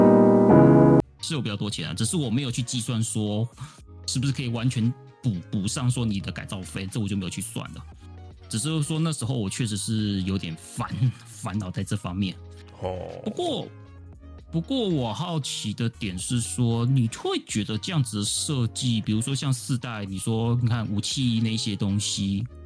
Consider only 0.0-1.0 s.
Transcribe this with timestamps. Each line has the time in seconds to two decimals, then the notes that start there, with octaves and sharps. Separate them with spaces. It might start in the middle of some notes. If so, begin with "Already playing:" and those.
Already playing: A#2 G3 B3 D#4
0.49 C#2 C#3 E3 G#3 B3